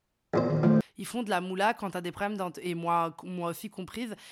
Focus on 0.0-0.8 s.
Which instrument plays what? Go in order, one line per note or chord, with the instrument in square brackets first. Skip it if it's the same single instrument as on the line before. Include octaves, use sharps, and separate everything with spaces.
[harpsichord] E2 A#2 C5
[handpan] D#3
[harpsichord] F3 [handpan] A3 C5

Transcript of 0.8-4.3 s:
Ils font de la moula quand t'as des problèmes, dans et moi, moi aussi comprise.